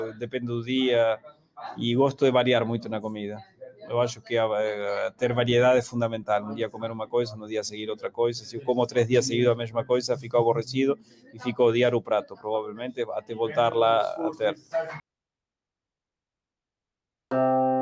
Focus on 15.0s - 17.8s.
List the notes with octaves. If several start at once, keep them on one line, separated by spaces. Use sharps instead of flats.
C3